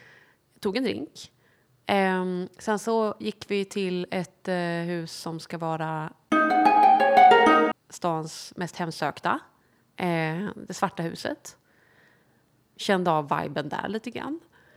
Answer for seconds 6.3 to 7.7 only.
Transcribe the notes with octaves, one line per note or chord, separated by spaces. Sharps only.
D#4
F#5
G#5
G5
C#5
F#5
A#4
D#4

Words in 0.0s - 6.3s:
Jag tog en drink. Ehm, sen så gick vi till ett eh, hus som ska vara